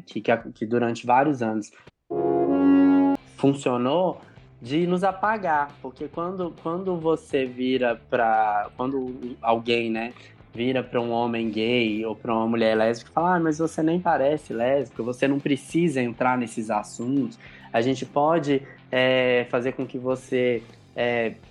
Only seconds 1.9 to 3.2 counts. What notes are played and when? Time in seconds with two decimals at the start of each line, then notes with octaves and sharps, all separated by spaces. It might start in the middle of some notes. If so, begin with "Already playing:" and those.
2.11 F#2 C#3 E3 F4 G#4
2.47 F#2 C#4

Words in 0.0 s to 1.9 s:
Que, que, que durante vários anos